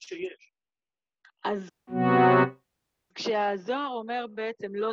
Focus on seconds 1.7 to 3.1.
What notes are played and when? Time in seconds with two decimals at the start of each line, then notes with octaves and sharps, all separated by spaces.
1.90 C3 F#3 B3 F#4